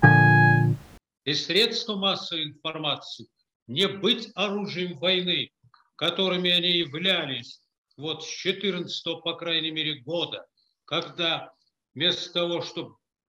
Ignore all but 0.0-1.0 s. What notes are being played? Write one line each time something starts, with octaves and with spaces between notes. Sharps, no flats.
A#2 D3 F3 G#5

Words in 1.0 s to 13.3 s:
и средства массовой информации не быть оружием войны, которыми они являлись вот с 14 по крайней мере года, когда вместо того, чтобы